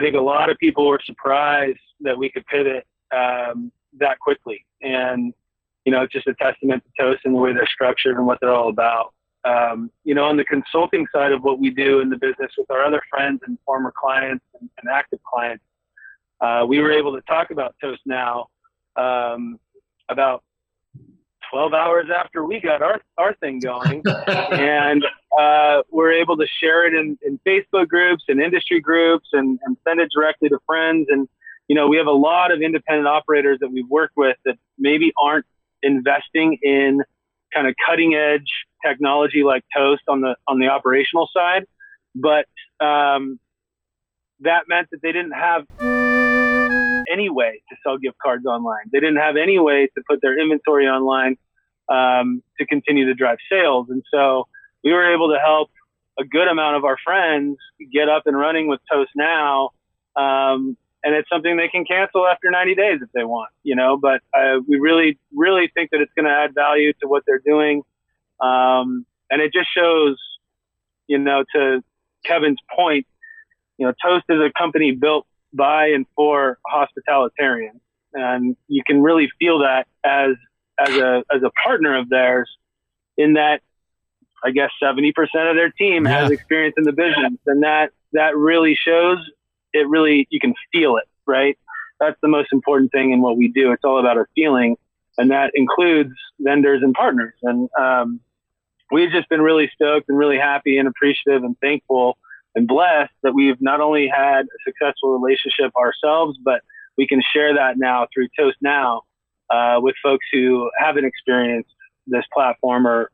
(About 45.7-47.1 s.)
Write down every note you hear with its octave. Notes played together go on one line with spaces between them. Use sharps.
B3 D5
G#5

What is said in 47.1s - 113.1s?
any way to sell gift cards online. They didn't have any way to put their inventory online um, to continue to drive sales. And so we were able to help a good amount of our friends get up and running with Toast Now. Um, and it's something they can cancel after 90 days if they want, you know, but uh, we really, really think that it's going to add value to what they're doing. Um, and it just shows, you know, to Kevin's point, you know, Toast is a company built by and for hospitalitarians. And you can really feel that as, as a, as a partner of theirs in that I guess 70% of their team yeah. has experience in the business. And that, that really shows it really, you can feel it, right? That's the most important thing in what we do. It's all about our feeling. And that includes vendors and partners. And, um, we've just been really stoked and really happy and appreciative and thankful and blessed that we've not only had a successful relationship ourselves, but we can share that now through Toast Now uh, with folks who haven't experienced this platform or,